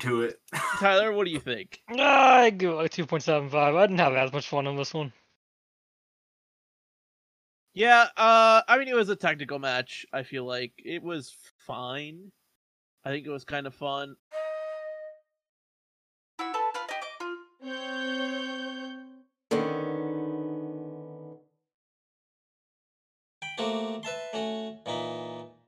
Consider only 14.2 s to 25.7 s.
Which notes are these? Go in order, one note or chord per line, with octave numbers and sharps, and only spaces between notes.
D#5
E4 F#4 E6
A4 B4 A5
F4 B4 F6
G4 D#5
D#5 D6
F4
C4 C#5 G6
D3 D#3 B3 C#4
G5 B5
A3 A#3 C4 F#4 G4
B4 E5 A5 C6
A3 C#4 F#4
A#2 E3 D#4 B5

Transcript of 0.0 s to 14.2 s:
to it. Tyler, what do you think? I give it like 2.75. I didn't have as much fun on this one. Yeah, uh, I mean, it was a technical match. I feel like it was fine. I think it was kind of fun.